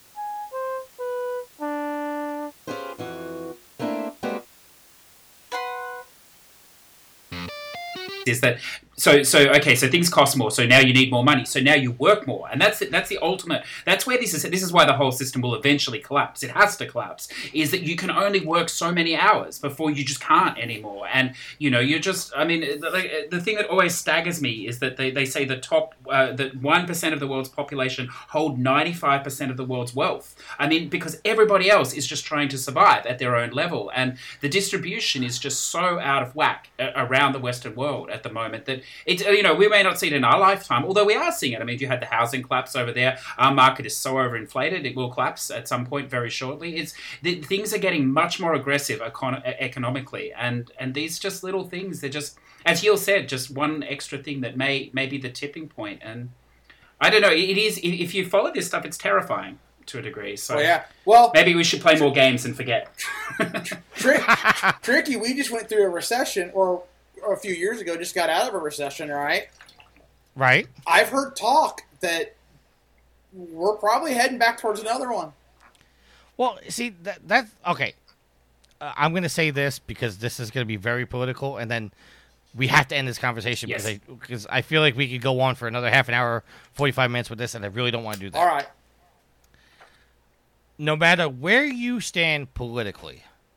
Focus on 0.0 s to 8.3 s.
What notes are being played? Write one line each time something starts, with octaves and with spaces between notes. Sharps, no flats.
G#5
C5
B4
D4
C#4 F4 G4 G#4 B4 C5
F2 E3 F#4
A3 A#3 C4 D4 E4
G3 G#3 A#3 C4 F#4 B4
B4 F#5 C6
F2
D5
F5
F#4
G4